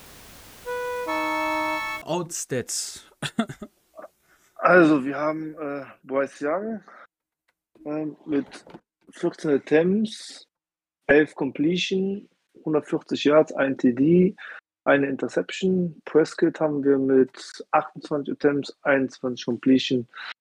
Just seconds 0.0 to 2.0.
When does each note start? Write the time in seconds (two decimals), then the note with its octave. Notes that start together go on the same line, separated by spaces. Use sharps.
0.66 B4
1.08 D#4 A5 C#6 E6